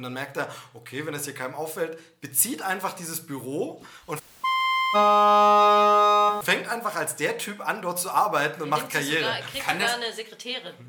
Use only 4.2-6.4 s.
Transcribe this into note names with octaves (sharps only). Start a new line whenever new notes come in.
C6
G#3 D#6